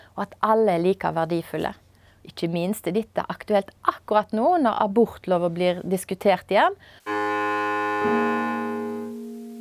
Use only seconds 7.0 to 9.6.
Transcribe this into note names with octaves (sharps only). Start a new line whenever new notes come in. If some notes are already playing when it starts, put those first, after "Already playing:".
G#2
A#3 G#4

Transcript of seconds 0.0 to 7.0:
og at alle er like verdifulle. Ikke minst er dette aktuelt akkurat nå når abortlova blir diskutert igjen,